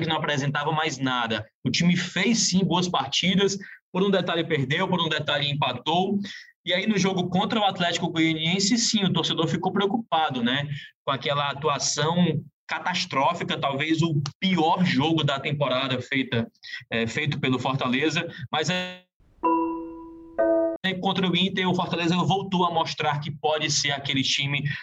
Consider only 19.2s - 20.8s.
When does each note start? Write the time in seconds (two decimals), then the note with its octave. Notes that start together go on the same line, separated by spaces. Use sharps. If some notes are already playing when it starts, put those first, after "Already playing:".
19.43 E4 B4 B5
20.38 E4 A4 C#5 E5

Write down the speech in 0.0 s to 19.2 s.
que não apresentava mais nada. O time fez sim boas partidas, por um detalhe perdeu, por um detalhe empatou. E aí, no jogo contra o Atlético Goianiense, sim, o torcedor ficou preocupado, né? Com aquela atuação catastrófica, talvez o pior jogo da temporada feita, é, feito pelo Fortaleza, mas é,